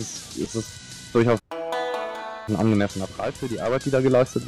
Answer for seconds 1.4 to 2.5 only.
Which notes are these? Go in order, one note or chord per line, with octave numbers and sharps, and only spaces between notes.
E3
B3
A3
A3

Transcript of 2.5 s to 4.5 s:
ein angemessener Preis für die Arbeit, die da geleistet